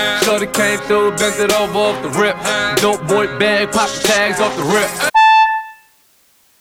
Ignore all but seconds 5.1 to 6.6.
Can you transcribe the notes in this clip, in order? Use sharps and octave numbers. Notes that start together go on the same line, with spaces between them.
A5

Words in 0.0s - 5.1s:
Shorty came through, bent it over off the rip. Dope boy bag, pop the tags off the rip.